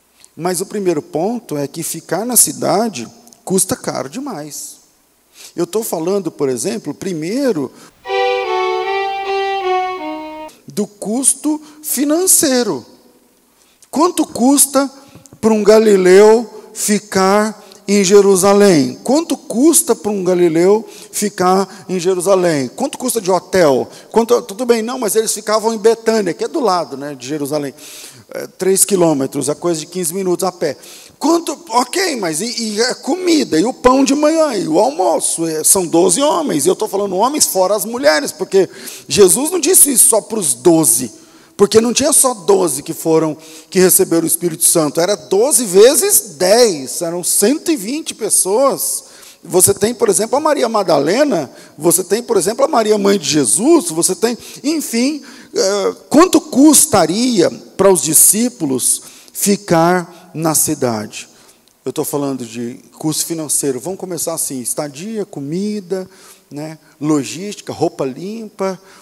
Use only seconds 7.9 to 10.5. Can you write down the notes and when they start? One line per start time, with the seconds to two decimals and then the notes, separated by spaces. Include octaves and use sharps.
8.06 G4 B4
8.45 F#4 A4
8.84 G4
9.22 G4
9.61 F#4
10.00 D#4